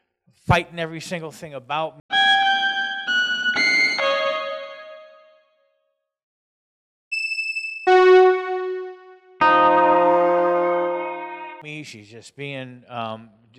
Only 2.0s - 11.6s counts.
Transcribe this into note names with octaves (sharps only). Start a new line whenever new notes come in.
G5 G#6
G6
F#6
C7 C#7
C#5 D#5
E7
F#4
F3 D#4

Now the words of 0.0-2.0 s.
fighting every single thing about